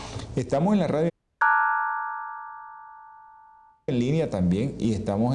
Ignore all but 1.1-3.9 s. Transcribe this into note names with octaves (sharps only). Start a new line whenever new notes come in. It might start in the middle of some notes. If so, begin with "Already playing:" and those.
A5 A#5 D6 F6 F#6 G#6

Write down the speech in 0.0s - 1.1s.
Estamos en la radio